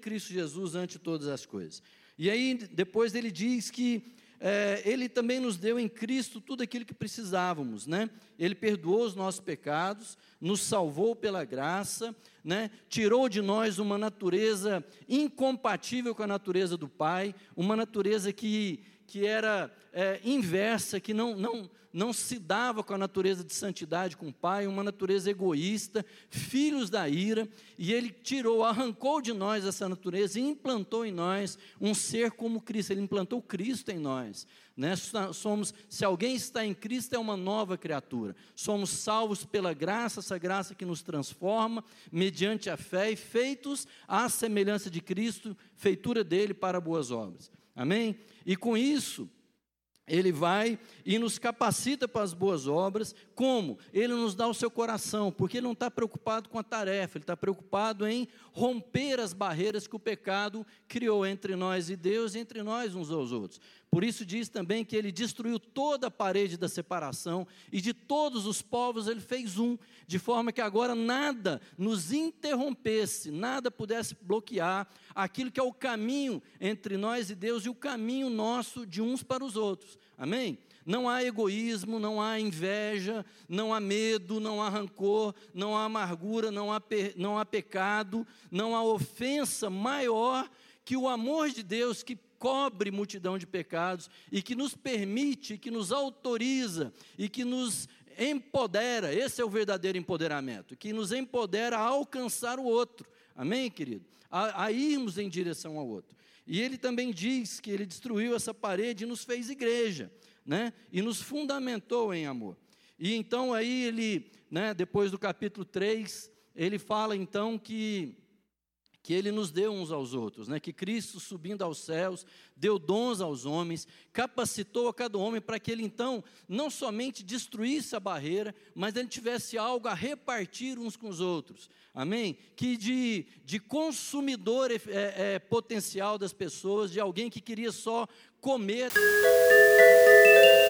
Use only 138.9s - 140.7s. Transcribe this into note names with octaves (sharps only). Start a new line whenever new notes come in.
G#4 G#6
B4 E5
G#4 A6
B4 E5 B6
G#4 A6
E7
C5 E5
F7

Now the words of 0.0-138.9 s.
Cristo Jesus ante todas as coisas. E aí, depois ele diz que é, Ele também nos deu em Cristo tudo aquilo que precisávamos, né? Ele perdoou os nossos pecados, nos salvou pela graça, né? Tirou de nós uma natureza incompatível com a natureza do Pai, uma natureza que que era é, inversa, que não, não, não se dava com a natureza de santidade com o Pai, uma natureza egoísta, filhos da ira, e Ele tirou, arrancou de nós essa natureza e implantou em nós um ser como Cristo, Ele implantou Cristo em nós. Né? Somos, se alguém está em Cristo, é uma nova criatura. Somos salvos pela graça, essa graça que nos transforma, mediante a fé, e feitos à semelhança de Cristo, feitura dele para boas obras. Amém? E com isso, ele vai e nos capacita para as boas obras. Como? Ele nos dá o seu coração, porque ele não está preocupado com a tarefa, ele está preocupado em romper as barreiras que o pecado criou entre nós e Deus e entre nós uns aos outros. Por isso diz também que ele destruiu toda a parede da separação e de todos os povos ele fez um, de forma que agora nada nos interrompesse, nada pudesse bloquear aquilo que é o caminho entre nós e Deus e o caminho nosso de uns para os outros. Amém? Não há egoísmo, não há inveja, não há medo, não há rancor, não há amargura, não há, não há pecado, não há ofensa maior que o amor de Deus que cobre multidão de pecados e que nos permite, que nos autoriza e que nos empodera, esse é o verdadeiro empoderamento, que nos empodera a alcançar o outro. Amém, querido? A, a irmos em direção ao outro. E ele também diz que ele destruiu essa parede e nos fez igreja, né? E nos fundamentou em amor. E então aí ele, né, depois do capítulo 3, ele fala então que que ele nos deu uns aos outros, né? que Cristo subindo aos céus, deu dons aos homens, capacitou a cada homem para que ele então não somente destruísse a barreira, mas ele tivesse algo a repartir uns com os outros, amém? Que de, de consumidor é, é, potencial das pessoas, de alguém que queria só comer